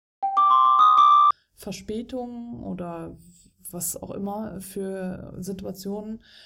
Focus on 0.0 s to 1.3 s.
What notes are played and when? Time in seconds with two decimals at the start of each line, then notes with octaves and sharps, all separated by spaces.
0.23 G5
0.37 D6
0.50 C6
0.65 D6
0.79 D#6
0.98 D6